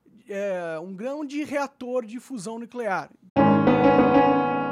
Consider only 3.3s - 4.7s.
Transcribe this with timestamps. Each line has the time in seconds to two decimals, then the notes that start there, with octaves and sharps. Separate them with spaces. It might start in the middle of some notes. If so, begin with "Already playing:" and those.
3.36 G#1 G#2 D#3 C#4
3.67 B3
3.84 C#4
3.98 B3
4.14 C#4